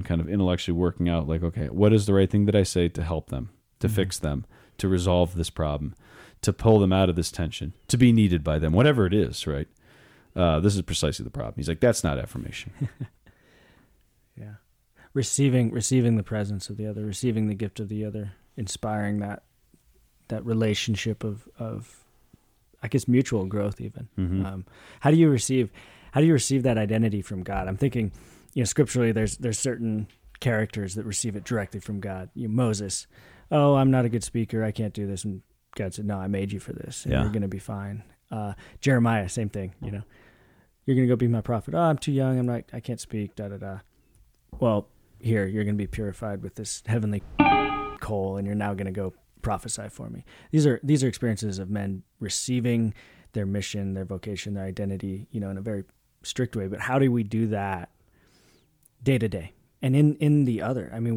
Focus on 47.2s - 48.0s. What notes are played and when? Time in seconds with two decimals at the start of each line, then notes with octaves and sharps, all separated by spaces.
47.40 D4
47.46 G5
47.52 G#4